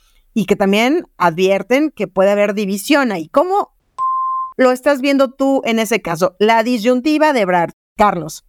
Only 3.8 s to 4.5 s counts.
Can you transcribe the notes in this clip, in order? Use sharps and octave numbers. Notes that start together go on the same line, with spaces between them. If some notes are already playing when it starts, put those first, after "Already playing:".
C6